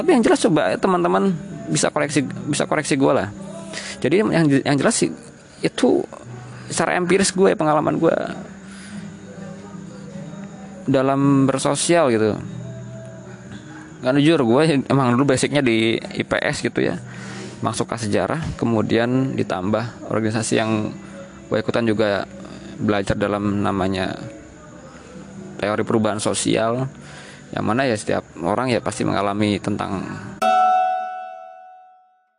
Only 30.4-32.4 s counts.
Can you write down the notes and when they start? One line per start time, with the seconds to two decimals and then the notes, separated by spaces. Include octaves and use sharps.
30.42 E5 F#5